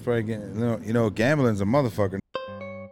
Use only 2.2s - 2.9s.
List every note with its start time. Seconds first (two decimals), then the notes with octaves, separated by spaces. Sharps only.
2.35 C5
2.48 G2
2.61 C#5